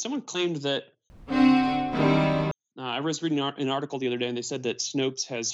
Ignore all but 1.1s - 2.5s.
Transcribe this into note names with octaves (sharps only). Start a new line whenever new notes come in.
D3 C4 F#4
D#3 F#3 G3 C4 D4 E4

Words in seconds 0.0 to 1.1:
Someone claimed that